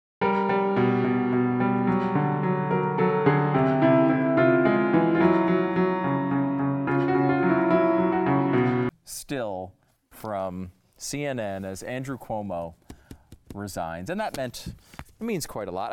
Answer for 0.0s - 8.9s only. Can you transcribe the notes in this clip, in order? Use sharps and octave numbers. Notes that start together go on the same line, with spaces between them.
G3 A#4
G3
B2
B2
B2
G3
F#3
D3
F#3
F#3 A#4
F#3 A4
D3 G#4
C3 G4
C3 E4
C3 E4
C3 F4
G#3
E3
F4
F#3 E4
F#3
F#3
C#3
C#3
C#3
C#3 F4
F#4
C#3
F4
F#3
E4
F#3 E4
F#3
F#4
C#3
B2